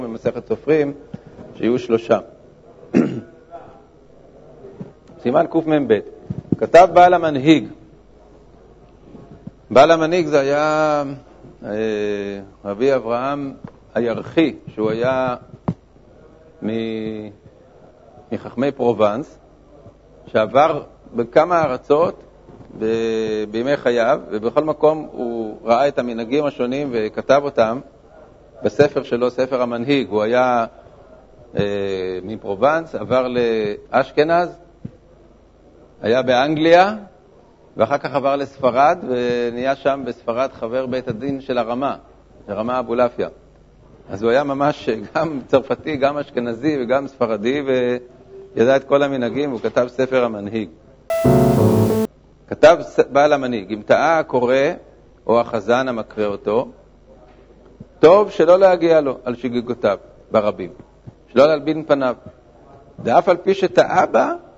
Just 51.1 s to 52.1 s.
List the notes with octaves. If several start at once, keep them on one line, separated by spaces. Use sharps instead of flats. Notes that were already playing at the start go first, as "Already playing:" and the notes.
Already playing: E5
C#2 B2 F#3 A3
A1 G#2 F#3 A3
A3